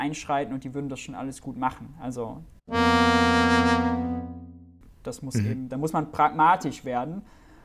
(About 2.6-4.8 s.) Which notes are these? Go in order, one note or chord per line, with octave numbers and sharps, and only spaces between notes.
F2 A#3 B3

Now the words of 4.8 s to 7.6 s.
das muss mhm. eben, da muss man pragmatisch werden.